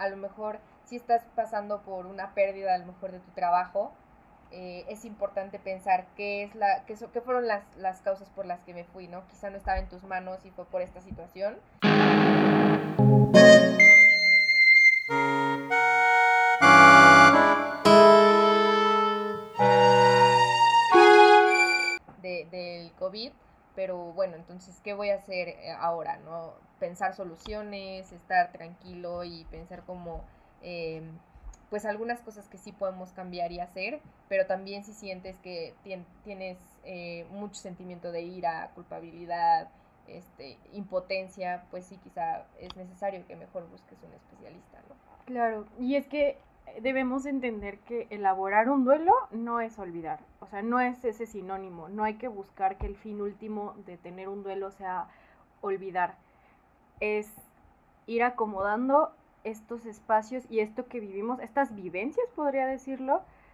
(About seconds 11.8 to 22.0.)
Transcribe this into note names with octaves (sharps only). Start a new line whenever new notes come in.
G2 D#3 G#3
C3 G#3
F#3 A3 C4 C#5 D#5
C7
C#3 A#4
A#4 F#5
G2 E3 C#4 F5 D6 F#6
G#3 D4 E4
G#3 E4 A4
B2 G3 B4 G#5 A#5
F4 G#4 F#5 G#5 C#6
D7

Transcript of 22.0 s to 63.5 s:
de, del COVID, pero bueno, entonces, ¿qué voy a hacer eh, ahora, no? Pensar soluciones, estar tranquilo y pensar como, eh, pues algunas cosas que sí podemos cambiar y hacer, pero también si sientes que tien- tienes eh, mucho sentimiento de ira, culpabilidad, este, impotencia, pues sí, quizá es necesario que mejor busques un especialista, ¿no? Claro, y es que debemos entender que elaborar un duelo no es olvidar, o sea, no es ese sinónimo, no hay que buscar que el fin último de tener un duelo sea olvidar, es ir acomodando estos espacios y esto que vivimos, estas vivencias, podría decirlo,